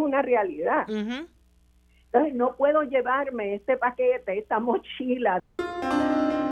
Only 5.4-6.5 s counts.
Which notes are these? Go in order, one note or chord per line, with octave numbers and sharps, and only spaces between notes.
F4
C4
D4
D#4
C4